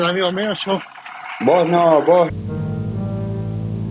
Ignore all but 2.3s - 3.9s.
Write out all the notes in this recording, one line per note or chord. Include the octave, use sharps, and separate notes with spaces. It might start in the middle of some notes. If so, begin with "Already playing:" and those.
Already playing: A1 G2
D#3
G3